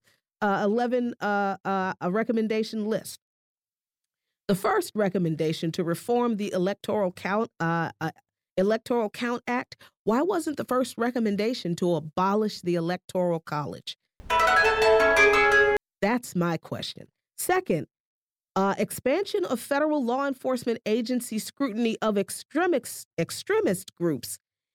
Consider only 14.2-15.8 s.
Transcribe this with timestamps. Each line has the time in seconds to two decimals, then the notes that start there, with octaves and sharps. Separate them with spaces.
14.30 A3 B4
14.39 E5
14.47 A3 F#5
14.56 G#5
14.64 A4 A5
14.82 E4 A5
15.00 C#4 C#6
15.16 G#4 D6
15.33 C#4 E6
15.52 G#4